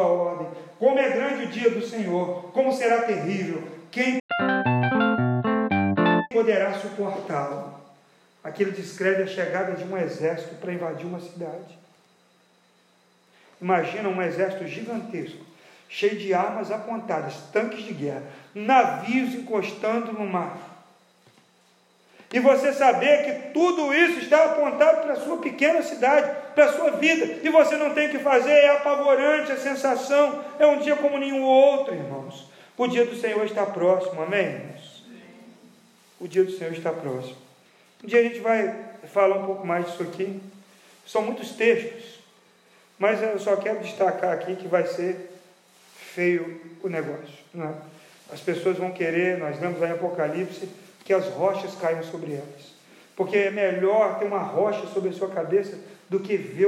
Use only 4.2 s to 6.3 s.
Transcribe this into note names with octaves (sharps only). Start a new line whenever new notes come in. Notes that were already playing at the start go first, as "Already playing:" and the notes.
F5
G3 C4
G5
B2 A5
G5
A3 C4
F5
B2
A3 C4
G2 G5
F3 A3 D4
A5